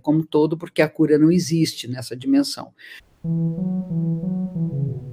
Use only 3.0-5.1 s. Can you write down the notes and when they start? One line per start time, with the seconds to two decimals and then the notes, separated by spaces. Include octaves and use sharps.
3.24 E3
3.58 F#3
3.90 E3
4.23 F#3
4.55 E3
4.72 C#3
4.88 B2